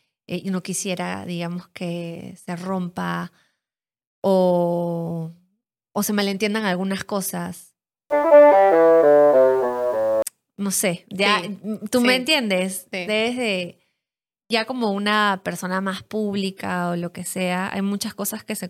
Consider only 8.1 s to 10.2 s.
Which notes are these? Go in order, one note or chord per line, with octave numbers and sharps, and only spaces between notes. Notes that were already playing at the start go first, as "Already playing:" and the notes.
D4
E4
D4
G3
E3
D3
C3
B2
A2